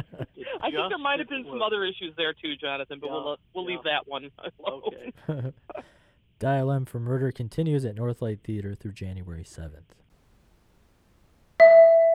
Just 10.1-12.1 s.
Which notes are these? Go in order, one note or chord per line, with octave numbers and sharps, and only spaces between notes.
E5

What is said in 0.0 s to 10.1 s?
It I think there might have been some other issues there too, Jonathan. But Yeah, we'll we'll leave that one alone. Okay. Dial M for Murder continues at Northlight Theater through January 7th.